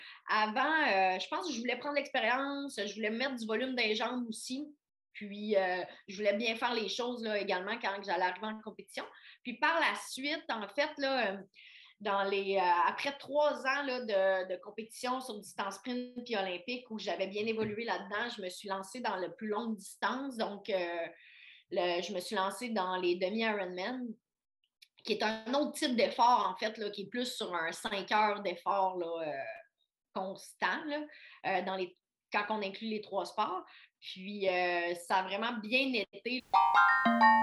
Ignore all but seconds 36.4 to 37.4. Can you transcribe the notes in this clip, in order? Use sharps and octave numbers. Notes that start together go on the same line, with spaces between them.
G5 G#5 A#5 B5 D6
G#5 C6 D#6 F6 G6
G6 A#6
A#3 F5
A5 C#6 A#6